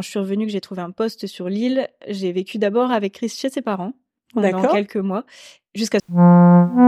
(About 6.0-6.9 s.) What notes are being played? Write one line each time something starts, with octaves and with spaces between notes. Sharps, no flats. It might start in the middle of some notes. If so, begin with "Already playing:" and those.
F3
B3